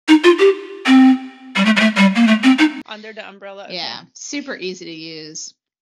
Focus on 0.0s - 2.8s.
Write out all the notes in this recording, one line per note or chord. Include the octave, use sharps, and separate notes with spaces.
D#4
F4
G4
C4
G3
A3
G3
A3
G3
A#3
A3
C4
D#4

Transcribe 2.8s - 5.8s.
Under the umbrella. Okay. Yeah, super easy to use